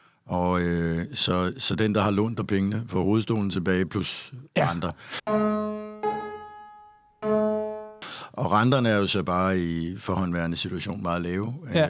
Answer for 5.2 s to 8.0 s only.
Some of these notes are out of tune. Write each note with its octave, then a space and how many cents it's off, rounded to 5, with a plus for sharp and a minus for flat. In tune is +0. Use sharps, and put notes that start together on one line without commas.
G#3 +35
G#4 +15
A3 -45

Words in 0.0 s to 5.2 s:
og øh, så, så den, der har lånt dig pengene, får hovedstolen tilbage plus ja. renter.